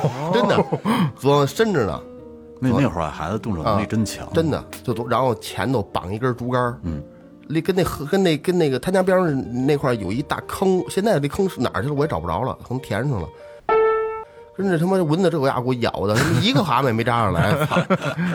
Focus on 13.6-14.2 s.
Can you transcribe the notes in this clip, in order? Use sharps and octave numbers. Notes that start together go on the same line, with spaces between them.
A4